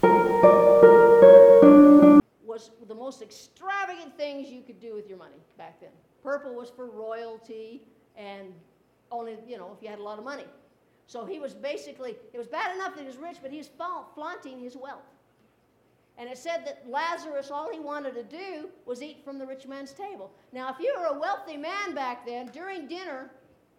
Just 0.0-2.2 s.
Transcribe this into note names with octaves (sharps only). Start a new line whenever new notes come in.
A#4
D5
A#4
C#5
D4
D4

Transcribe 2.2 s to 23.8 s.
was the most extravagant things you could do with your money back then. Purple was for royalty and only, you know, if you had a lot of money. So he was basically, it was bad enough that he was rich, but he was flaunting his wealth. And it said that Lazarus, all he wanted to do was eat from the rich man's table. Now, if you were a wealthy man back then, during dinner,